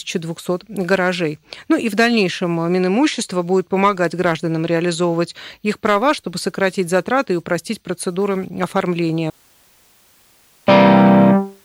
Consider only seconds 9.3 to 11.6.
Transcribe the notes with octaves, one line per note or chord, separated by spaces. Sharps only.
C3 E3 G3 A#3